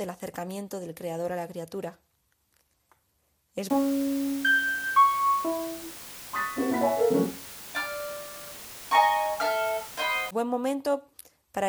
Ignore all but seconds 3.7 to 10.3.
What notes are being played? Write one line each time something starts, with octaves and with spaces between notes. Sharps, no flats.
C#4
G6
C#6
E4
C6 C#6 D#6 F#6 A6 B6
C4 F#4 B4
A#2 E4 F#5 B5 B6
C#5 E5 G#5
A4 A#4 F5
F3 F#3 A3 A#3 C#4 F#4
D5 F6
D#5 G#5 A#5 C#6
A4 E5 F6
C5 D#5 F#5 B5